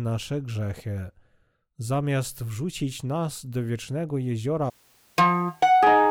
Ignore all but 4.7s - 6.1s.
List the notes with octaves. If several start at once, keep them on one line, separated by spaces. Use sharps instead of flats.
F3
F#5
D#4 G#4